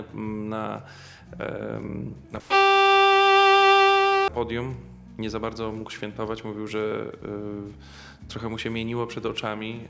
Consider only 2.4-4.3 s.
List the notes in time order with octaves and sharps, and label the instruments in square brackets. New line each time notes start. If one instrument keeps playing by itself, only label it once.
[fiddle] G4